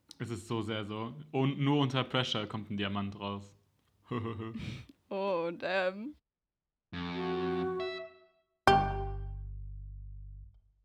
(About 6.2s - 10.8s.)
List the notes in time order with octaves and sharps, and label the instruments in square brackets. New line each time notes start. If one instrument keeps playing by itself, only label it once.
[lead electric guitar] F2
[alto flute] F#4
[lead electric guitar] E5
[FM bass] G1 [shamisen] G4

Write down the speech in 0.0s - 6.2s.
Es ist so sehr so. Und nur unter Pressure kommt ein Diamant raus. oh, damn.